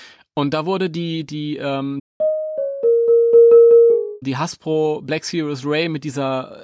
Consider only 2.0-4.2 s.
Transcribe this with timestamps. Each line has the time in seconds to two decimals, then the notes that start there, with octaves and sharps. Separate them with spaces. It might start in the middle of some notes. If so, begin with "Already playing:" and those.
2.20 D#5
2.58 C#5
2.83 A#4
3.08 A#4
3.33 A#4
3.51 A#4
3.71 A#4
3.90 G#4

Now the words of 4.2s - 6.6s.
die Hasbro Black Series Ray mit dieser